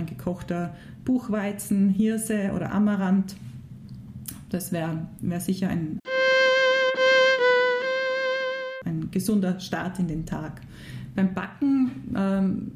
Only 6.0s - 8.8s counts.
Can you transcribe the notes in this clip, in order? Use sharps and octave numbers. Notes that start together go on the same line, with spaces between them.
C5
C5
B4
C5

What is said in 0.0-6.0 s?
ein gekochter Buchweizen, Hirse oder Amaranth. Das wäre wär sicher ein,